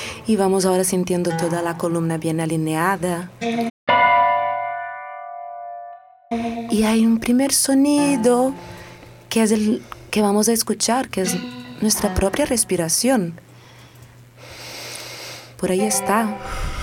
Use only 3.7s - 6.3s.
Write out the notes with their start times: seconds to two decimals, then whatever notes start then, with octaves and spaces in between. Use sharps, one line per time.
3.89 D5 F5 F#5 B5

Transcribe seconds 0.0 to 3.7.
y vamos ahora sintiendo toda la columna bien alineada.